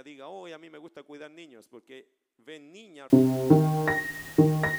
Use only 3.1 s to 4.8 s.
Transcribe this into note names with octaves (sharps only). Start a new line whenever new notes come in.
C3
D#3
A#6
D#3
A#6